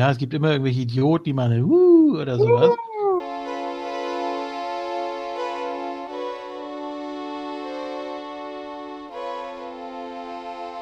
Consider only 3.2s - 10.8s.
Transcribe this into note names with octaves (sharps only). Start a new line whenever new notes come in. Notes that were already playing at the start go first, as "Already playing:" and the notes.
Already playing: C#4 F4 A4
B4
B4
B4
D4 F#4 A4 B4 C#5
C5 D5
C4 F4 A4 B4 C#5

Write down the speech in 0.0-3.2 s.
Ja, es gibt immer irgendwelche Idioten, die machen uh, oder sowas.